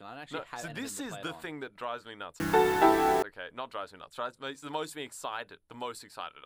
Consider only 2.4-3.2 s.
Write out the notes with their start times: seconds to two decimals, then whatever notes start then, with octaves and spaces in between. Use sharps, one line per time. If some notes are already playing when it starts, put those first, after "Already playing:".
Already playing: G2 E3
2.53 F#4 A4
2.82 E4 G4